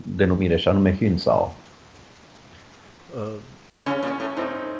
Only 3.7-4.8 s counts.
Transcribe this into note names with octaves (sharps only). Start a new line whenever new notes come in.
C#3 C#4
A#2
C#4
A2
A2 C4 D#4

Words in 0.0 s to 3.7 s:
denumire, și anume Hyun Sao. Uh,